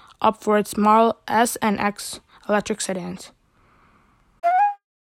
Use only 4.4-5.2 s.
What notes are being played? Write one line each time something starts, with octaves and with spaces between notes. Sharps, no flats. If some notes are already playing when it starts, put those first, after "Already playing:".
F5
F#5
G#5